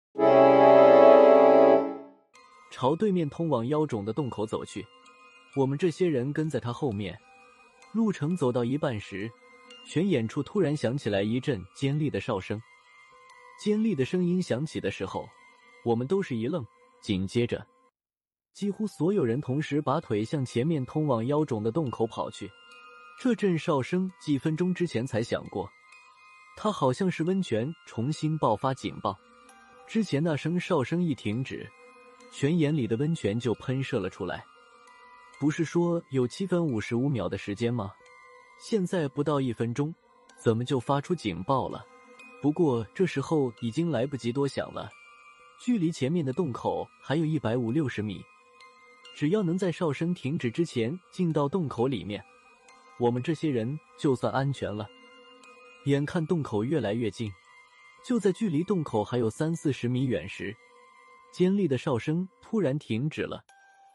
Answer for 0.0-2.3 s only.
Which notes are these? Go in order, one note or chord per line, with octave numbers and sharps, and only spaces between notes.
C3 G3 C#4 E4 G#4 A4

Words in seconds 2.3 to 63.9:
朝对面通往妖种的洞口走去。我们这些人跟在他后面。路程走到一半时，泉眼处突然响起来一阵尖利的哨声。尖利的声音响起的时候，我们都是一愣，紧接着。几乎所有人同时把腿向前面通往妖种的洞口跑去。这阵哨声几分钟之前才响过，它好像是温泉重新爆发警报。之前那声哨声一停止，泉眼里的温泉就喷射了出来。不是说有七分五十五秒的时间吗？现在不到一分钟，怎么就发出警报了？不过这时候已经来不及多想了，距离前面的洞口还有一百五六十米。只要能在哨声停止之前进到洞口里面，我们这些人就算安全了。眼看洞口越来越近，就在距离洞口还有三四十米远时，尖利的哨声突然停止了。